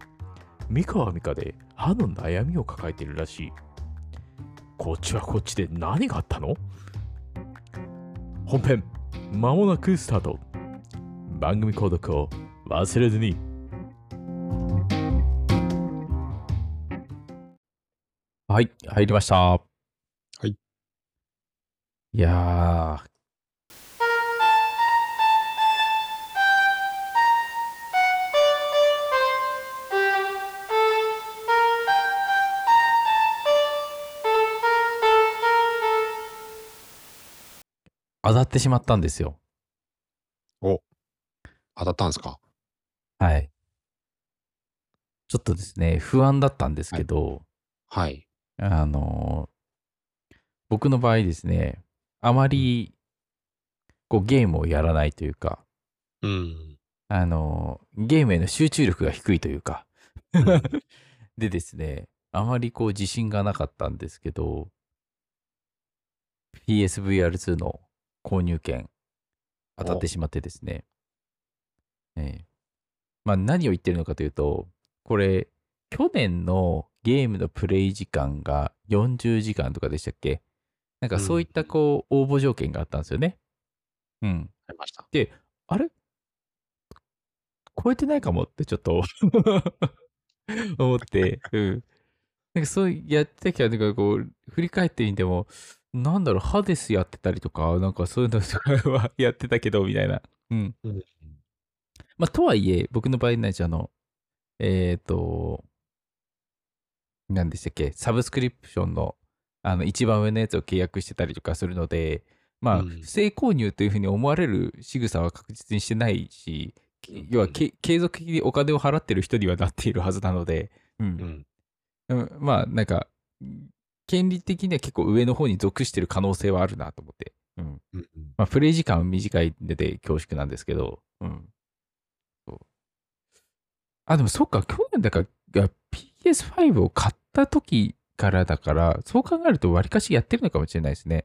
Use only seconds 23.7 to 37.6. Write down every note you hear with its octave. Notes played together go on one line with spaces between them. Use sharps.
A#4
A5
A#5
A5
A5
G5
A#5
F#5
D5
D5
C5
G4
A4
A#4
G5
G5
A#5
A5
D5
A4
A#4
A4
A#4
A4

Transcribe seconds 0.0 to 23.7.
ミカはミカで歯の悩みを抱えているらしい。こっちはこっちで何があったの？本編間もなくスタート。番組購読を忘れずに。はい、入りました。はいいやー、